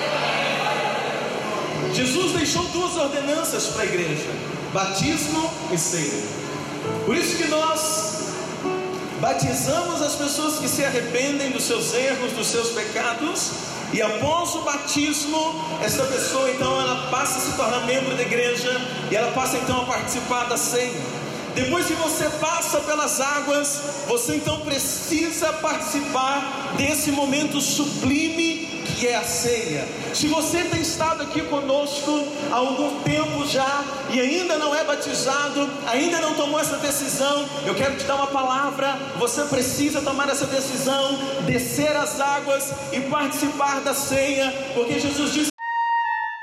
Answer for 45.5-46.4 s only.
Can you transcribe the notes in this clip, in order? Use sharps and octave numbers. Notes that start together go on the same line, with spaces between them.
A#5
A5